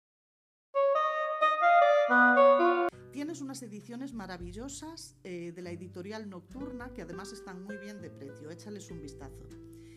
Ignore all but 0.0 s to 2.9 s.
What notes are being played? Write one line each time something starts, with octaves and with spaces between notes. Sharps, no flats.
C#5
D#5
D#5
F5
D5
B3
C#5
F4